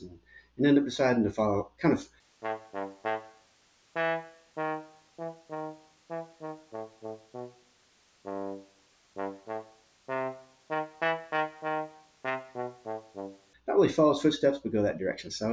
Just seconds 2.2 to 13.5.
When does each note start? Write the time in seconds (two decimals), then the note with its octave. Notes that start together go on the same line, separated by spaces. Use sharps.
2.43 A2
2.74 G2
3.05 A2
3.96 E3
4.57 D#3
5.19 E3
5.50 D#3
6.11 E3
6.41 D#3
6.73 A2
7.03 A2
7.34 B2
8.26 G2
9.17 G2
9.48 A2
10.09 C3
10.70 D#3
11.02 E3
11.32 D#3
11.63 D#3
12.25 C3
12.55 B2
12.86 A2
13.16 G2